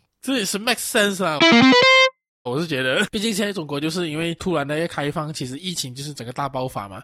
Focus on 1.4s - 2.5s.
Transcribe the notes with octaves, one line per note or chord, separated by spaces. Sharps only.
E4
A#3
C4
B4
C5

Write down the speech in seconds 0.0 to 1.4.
这也是 make sense 啊。